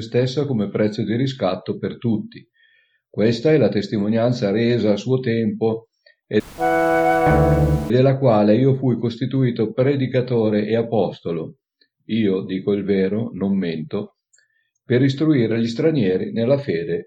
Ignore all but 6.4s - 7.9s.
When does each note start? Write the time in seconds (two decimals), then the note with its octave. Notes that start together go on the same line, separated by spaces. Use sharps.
6.60 E3 F#5
7.26 D2 D#3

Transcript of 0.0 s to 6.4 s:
stesso come prezzo di riscatto per tutti. Questa è la testimonianza resa a suo tempo e